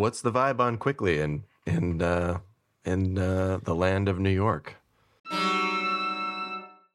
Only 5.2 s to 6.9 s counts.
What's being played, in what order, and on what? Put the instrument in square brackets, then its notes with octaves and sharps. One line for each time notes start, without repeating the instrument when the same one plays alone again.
[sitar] F#3 G3 D#4 [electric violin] E6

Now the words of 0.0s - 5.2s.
what's the vibe on Quickley in in uh, in uh, the land of New York?